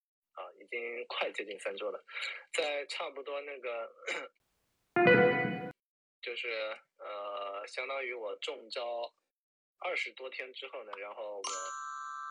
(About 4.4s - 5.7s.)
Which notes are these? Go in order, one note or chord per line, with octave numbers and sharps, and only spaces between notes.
F4
B4
F#5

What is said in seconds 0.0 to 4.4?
啊，已经快接近三周了，在差不多那个。